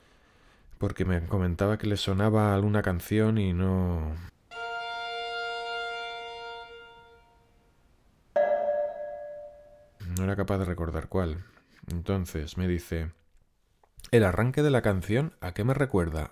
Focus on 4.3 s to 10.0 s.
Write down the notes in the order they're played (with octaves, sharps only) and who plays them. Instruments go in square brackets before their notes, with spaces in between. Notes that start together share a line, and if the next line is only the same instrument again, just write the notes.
[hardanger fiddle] A#4 F5
[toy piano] D5 F5